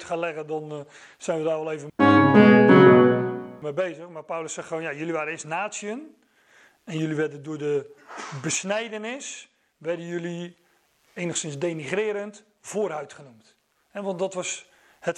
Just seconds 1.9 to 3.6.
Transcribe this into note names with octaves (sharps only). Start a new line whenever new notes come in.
G#2 C#4
C#3
B2 G#3
C#3 F#3
B2